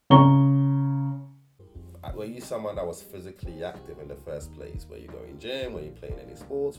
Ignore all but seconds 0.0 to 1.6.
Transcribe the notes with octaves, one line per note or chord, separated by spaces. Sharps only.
C#3 C#5 A#5 C#6 G7